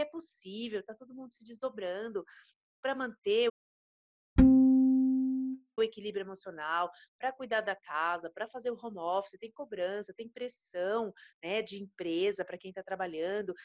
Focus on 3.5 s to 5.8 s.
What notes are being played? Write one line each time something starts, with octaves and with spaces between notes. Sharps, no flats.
C4